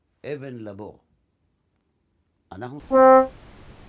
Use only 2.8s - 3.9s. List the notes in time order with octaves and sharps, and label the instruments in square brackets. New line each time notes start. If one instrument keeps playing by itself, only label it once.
[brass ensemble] C4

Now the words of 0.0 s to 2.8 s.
אבן לבור, אנחנו